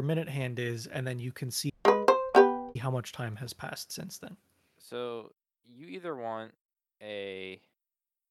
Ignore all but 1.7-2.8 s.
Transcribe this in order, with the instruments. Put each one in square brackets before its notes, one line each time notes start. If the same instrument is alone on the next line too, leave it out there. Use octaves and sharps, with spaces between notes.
[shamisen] G#3 B4
C5
B3 G4 B4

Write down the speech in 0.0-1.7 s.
minute hand is and then you can see